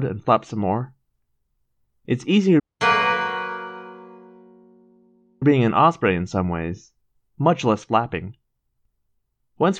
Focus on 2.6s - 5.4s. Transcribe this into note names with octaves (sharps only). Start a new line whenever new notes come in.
F#3 A#3 B4